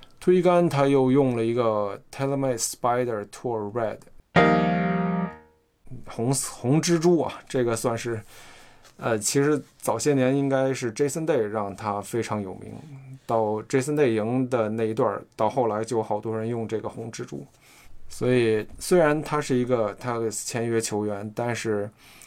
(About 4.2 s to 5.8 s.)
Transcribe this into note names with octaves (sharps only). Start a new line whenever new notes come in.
D#2 F3 G3 D#4 A#4 F5